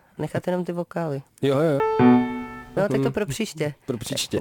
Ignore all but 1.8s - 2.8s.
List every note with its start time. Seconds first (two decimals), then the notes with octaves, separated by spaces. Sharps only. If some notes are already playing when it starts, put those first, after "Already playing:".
Already playing: A4
1.99 B2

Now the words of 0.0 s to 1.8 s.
Nechat jenom ty vokály. Jo, jo.